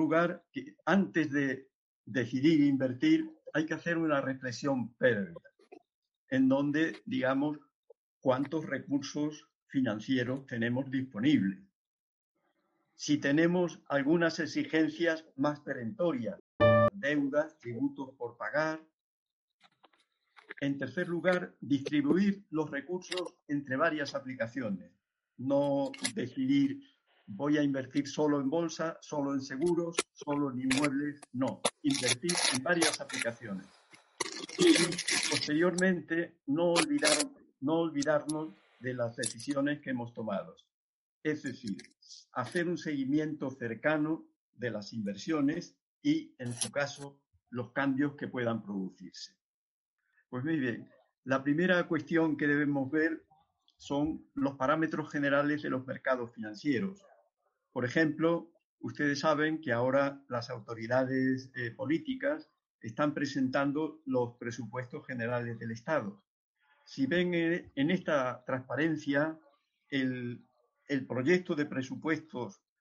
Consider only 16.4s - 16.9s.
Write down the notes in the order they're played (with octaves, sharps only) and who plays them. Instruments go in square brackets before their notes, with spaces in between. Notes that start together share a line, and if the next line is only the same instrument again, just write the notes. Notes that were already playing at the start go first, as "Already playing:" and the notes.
[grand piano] A2 D5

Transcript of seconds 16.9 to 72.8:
deudas, tributos por pagar. En tercer lugar, distribuir los recursos entre varias aplicaciones. No decidir voy a invertir solo en bolsa, solo en seguros, solo en inmuebles. No, invertir en varias aplicaciones. Y posteriormente, no, olvidar, no olvidarnos de las decisiones que hemos tomado es decir, hacer un seguimiento cercano de las inversiones y, en su caso, los cambios que puedan producirse. Pues muy bien, la primera cuestión que debemos ver son los parámetros generales de los mercados financieros. Por ejemplo, ustedes saben que ahora las autoridades eh, políticas están presentando los presupuestos generales del Estado. Si ven eh, en esta transparencia el el proyecto de presupuestos